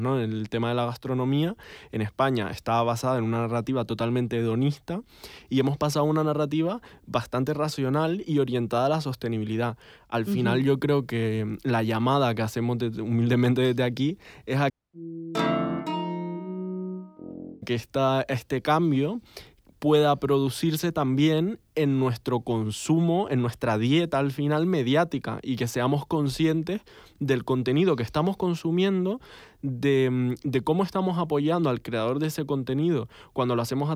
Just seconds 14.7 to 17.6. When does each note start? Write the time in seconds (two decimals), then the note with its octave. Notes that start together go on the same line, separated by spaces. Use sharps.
14.95 E3
15.35 F2 D3 A3
15.86 F3 D#4
16.39 F#3
17.17 F1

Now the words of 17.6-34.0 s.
que esta, este cambio pueda producirse también en nuestro consumo, en nuestra dieta al final mediática y que seamos conscientes del contenido que estamos consumiendo, de, mm, de cómo estamos apoyando al creador de ese contenido cuando lo hacemos a